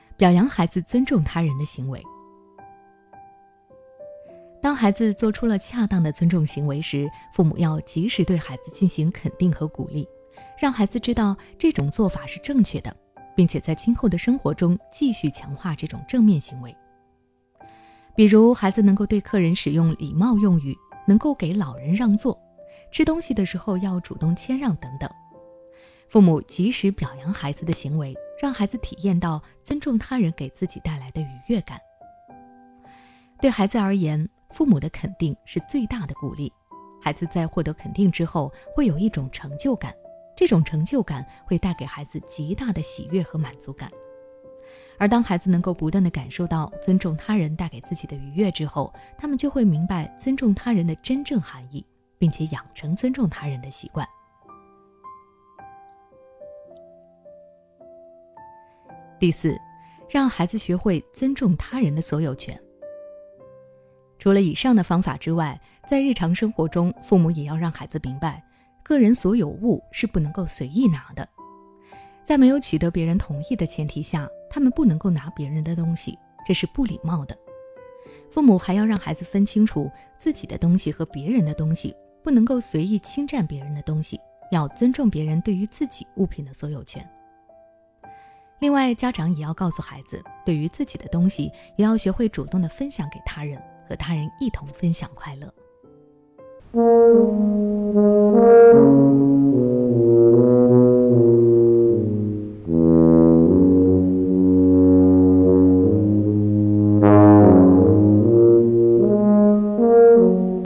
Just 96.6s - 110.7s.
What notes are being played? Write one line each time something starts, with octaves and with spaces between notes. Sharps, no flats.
A#3
G#3
G#3
A#3
C#3
C#3
B2
A#2
B2
B2
A#2
G#2
E2
F#2
F#2
F#2
F#2
G#2
G#2
G#2
F#2
G#2
A#2
A#2
G#3
A#3
F#3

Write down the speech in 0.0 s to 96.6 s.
表扬孩子尊重他人的行为。当孩子做出了恰当的尊重行为时，父母要及时对孩子进行肯定和鼓励，让孩子知道这种做法是正确的，并且在今后的生活中继续强化这种正面行为。比如，孩子能够对客人使用礼貌用语，能够给老人让座，吃东西的时候要主动谦让等等。父母及时表扬孩子的行为，让孩子体验到尊重他人给自己带来的愉悦感。对孩子而言，父母的肯定是最大的鼓励。孩子在获得肯定之后，会有一种成就感，这种成就感会带给孩子极大的喜悦和满足感。而当孩子能够不断的感受到尊重他人带给自己的愉悦之后，他们就会明白尊重他人的真正含义，并且养成尊重他人的习惯。第四，让孩子学会尊重他人的所有权。除了以上的方法之外，在日常生活中，父母也要让孩子明白，个人所有物是不能够随意拿的，在没有取得别人同意的前提下，他们不能够拿别人的东西，这是不礼貌的。父母还要让孩子分清楚自己的东西和别人的东西，不能够随意侵占别人的东西，要尊重别人对于自己物品的所有权。另外，家长也要告诉孩子，对于自己的东西，也要学会主动的分享给他人，和他人一同分享快乐。